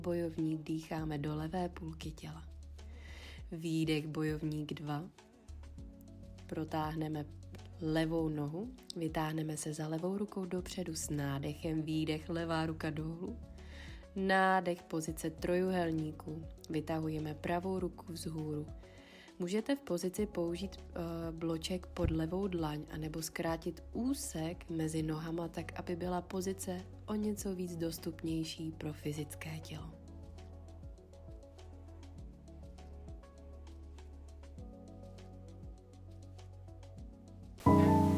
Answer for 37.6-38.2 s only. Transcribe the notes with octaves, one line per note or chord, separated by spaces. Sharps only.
F#2 D#3 G#3 B5
A5